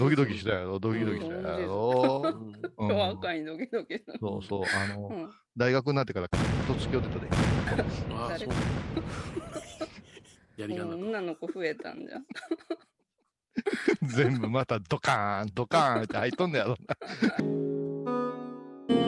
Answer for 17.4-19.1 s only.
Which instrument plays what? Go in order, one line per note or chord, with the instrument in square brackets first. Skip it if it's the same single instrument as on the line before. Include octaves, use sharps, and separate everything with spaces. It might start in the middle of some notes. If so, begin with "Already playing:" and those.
Already playing: [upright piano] D#3 G#3 C#4 F#4
[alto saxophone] B3
[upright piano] C#3 F3 A3 C4 [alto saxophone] A#3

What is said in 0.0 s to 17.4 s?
ドキドキしたやろ、ドキドキしたやろ？若いドキドキした。そうそう、あの、うん。大学になってから卒業出たで。あそう。やりがな。女の子増えたんじゃん。全部またドカーン、ドカーンって入っとんねやろな。